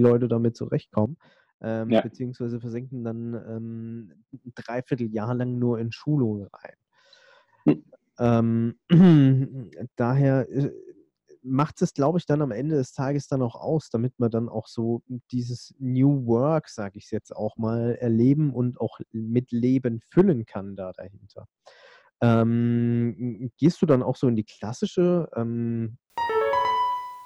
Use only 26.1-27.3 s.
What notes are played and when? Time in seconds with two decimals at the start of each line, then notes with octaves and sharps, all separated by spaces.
26.18 A#5
26.29 A4
26.41 C#5
26.53 B5
26.65 B5